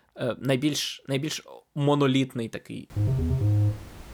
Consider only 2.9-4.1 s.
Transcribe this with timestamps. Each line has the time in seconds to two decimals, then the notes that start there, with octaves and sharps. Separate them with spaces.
2.96 G#2
3.07 C3
3.18 E2
3.30 C3
3.41 G#2